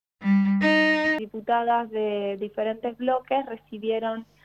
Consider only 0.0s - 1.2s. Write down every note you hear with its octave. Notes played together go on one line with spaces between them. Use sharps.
G3
D#4